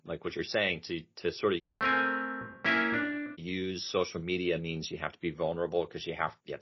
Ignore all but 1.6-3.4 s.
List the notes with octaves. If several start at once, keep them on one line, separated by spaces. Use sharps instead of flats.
A3 C4 A#4 G#5
A#3 C#4 E4 A#4 E5 G#5
D4